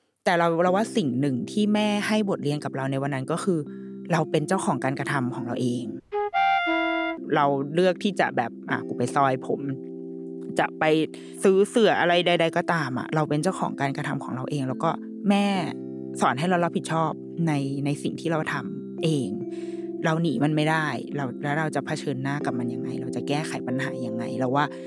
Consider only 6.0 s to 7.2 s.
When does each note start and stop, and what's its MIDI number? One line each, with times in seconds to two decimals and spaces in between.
6.12 6.27 68
6.34 7.10 77
6.34 6.58 79
6.66 7.13 64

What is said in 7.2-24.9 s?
เราเลือกที่จะแบบอะกูไปซอยผมจะไปซื้อเสื้ออะไรใด ๆ ก็ตามอะ เราเป็นเจ้าของการกระทำของเราเอง แล้วก็แม่สอนให้เรารับผิดชอบในในสิ่งที่เราทำเองเราหนีมันไม่ได้ เราแล้วเราจะเผชิญหน้ากับมันยังไง เราจะแก้ไขปัญหายังไงเราว่า